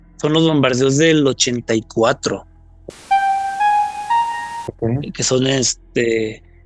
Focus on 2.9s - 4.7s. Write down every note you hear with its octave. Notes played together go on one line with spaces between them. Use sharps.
G5
G#5
A#5